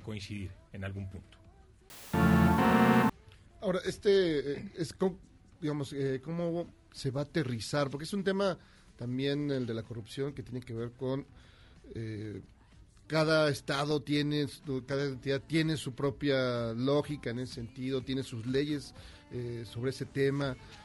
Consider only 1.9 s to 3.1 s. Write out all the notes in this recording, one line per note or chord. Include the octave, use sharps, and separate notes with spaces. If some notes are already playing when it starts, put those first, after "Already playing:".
E2 C#3 F3 A3
C3 F#3 A3 A#3 C4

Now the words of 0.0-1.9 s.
coincidir en algún punto.